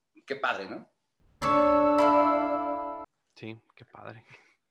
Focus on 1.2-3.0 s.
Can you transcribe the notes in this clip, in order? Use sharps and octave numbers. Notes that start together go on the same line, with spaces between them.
D4 A4 C#5 A5 E6
E4 A4 F5